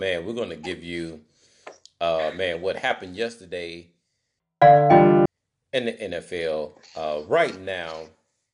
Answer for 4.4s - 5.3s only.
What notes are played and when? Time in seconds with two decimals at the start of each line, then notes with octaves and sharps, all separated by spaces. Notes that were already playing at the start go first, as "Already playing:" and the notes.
4.62 D3 D5 F5
4.90 G3 D4 F4 D#5 G5